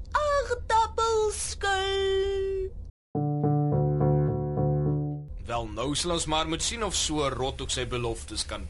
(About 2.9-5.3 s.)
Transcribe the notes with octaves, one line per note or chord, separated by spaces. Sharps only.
D3
D3
D2
D2
D2
D2
D3